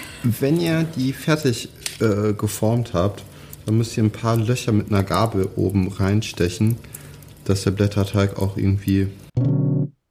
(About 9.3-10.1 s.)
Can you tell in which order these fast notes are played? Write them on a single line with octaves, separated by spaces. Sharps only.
B2 C#4 D3 F#3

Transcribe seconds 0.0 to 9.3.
wenn ihr die fertig äh, geformt habt, dann müsst ihr ein paar Löcher mit einer Gabel oben reinstechen, dass der Blätterteig auch irgendwie,